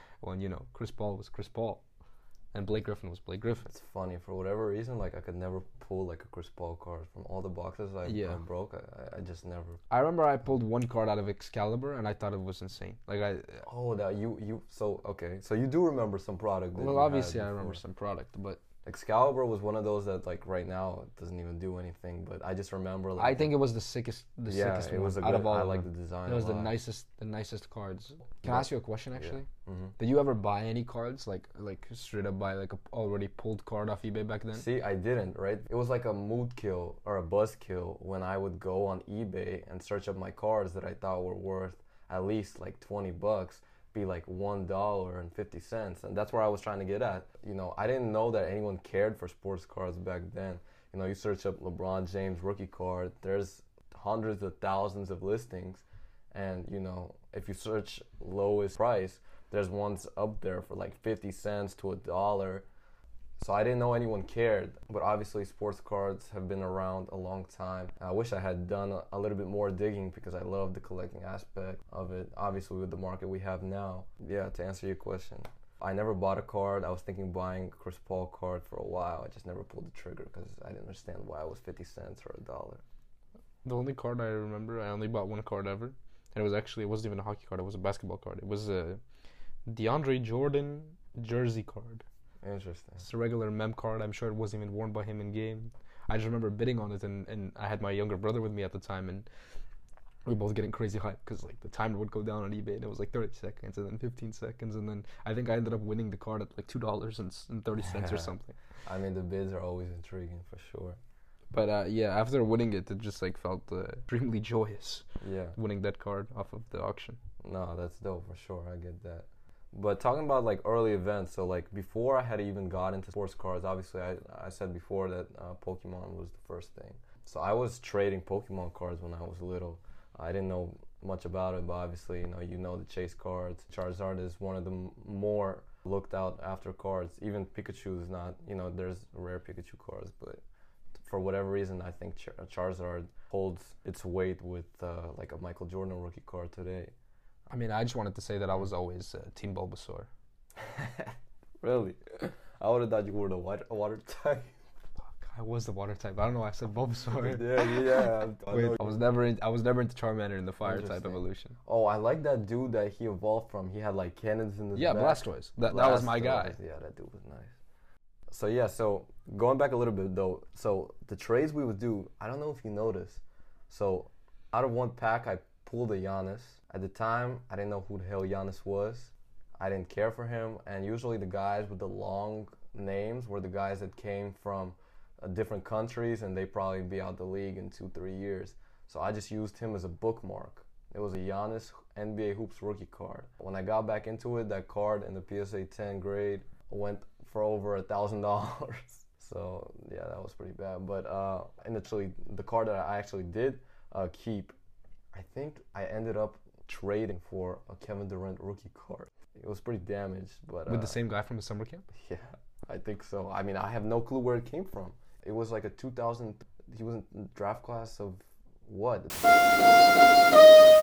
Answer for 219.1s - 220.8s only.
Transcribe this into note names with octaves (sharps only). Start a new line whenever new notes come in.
F5
F5
F5
D#5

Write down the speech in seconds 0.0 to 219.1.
when, you know, Chris Paul was Chris Paul, and Blake Griffin was Blake Griffin. It's funny for whatever reason, like I could never pull like a Chris Paul card from all the boxes I, Yeah. I broke. I, I just never. I remember I pulled one card out of Excalibur, and I thought it was insane. Like, I, Oh, that you you so okay. So you do remember some product. That well, you had obviously I remember some product, but Excalibur was one of those that like right now it doesn't even do anything. But I just remember like I think it was the sickest, the yeah, sickest it one was a out of all I like the design. It was the nicest, the nicest cards. Can I ask you a question actually? hmm Did you ever buy any cards like like straight up buy like a already pulled card off eBay back then? See, I didn't, right? It was like a mood kill or a buzz kill when I would go on eBay and search up my cards that I thought were worth at least like 20 bucks, be like $1.50. And that's where I was trying to get at. You know, I didn't know that anyone cared for sports cards back then. You know, you search up LeBron James rookie card, there's hundreds of thousands of listings. And, you know, if you search lowest price, there's ones up there for like 50 cents to a dollar. So I didn't know anyone cared, but obviously sports cards have been around a long time. I wish I had done a, little bit more digging because I love the collecting aspect of it. Obviously with the market we have now. Yeah, to answer your question. I never bought a card. I was thinking buying Chris Paul card for a while. I just never pulled the trigger because I didn't understand why it was 50 cents or a dollar. The only card I remember, I only bought one card ever, and it was actually it wasn't even a hockey card. It was a basketball card. It was a DeAndre Jordan jersey card. Interesting. It's a regular mem card. I'm sure it wasn't even worn by him in game. I just remember bidding on it, and, and I had my younger brother with me at the time, and we were both getting crazy hype because like the timer would go down on eBay, and it was like 30 seconds, and then 15 seconds, and then I think I ended up winning the card at like two dollars and thirty cents or something. I mean, the bids are always intriguing for sure. But uh, yeah, after winning it, it just like felt uh, extremely joyous Yeah. winning that card off of the auction. No, that's dope for sure. I get that. But talking about like early events, so like before I had even got into sports cards, obviously I, I said before that uh, Pokemon was the first thing. So I was trading Pokemon cards when I was little. I didn't know much about it, but obviously you know you know the chase cards. Charizard is one of the more looked out after cards. Even Pikachu is not. You know there's rare Pikachu cards, but for whatever reason I think Char- Charizard holds its weight with uh, like a Michael Jordan rookie card today. I mean, I just wanted to say that I was always uh, Team Bulbasaur. Really? I would have thought you were the water, water type. Fuck, I was the water type. I don't know. why I said Bulbasaur. yeah, yeah. I Wait. I was never in, I was never into Charmander in the fire type evolution. Oh, I like that dude that he evolved from. He had like cannons in his Yeah, back. Blastoise. That, that was my guy. Yeah, that dude was nice. So yeah, so going back a little bit though, so the trades we would do, I don't know if you noticed. So out of one pack, I pulled a Giannis. At the time, I didn't know who the hell Giannis was. I didn't care for him, and usually the guys with the long names were the guys that came from uh, different countries, and they probably be out the league in two, three years. So I just used him as a bookmark. It was a Giannis NBA Hoops rookie card. When I got back into it, that card in the PSA 10 grade went for over a thousand dollars. So yeah, that was pretty bad. But uh, initially, the card that I actually did uh, keep, I think I ended up trading for a Kevin Durant rookie card. It was pretty damaged, but With uh, the same guy from the summer camp? yeah, I think so. I mean, I have no clue where it came from. It was like a 2000. He was in draft class of what?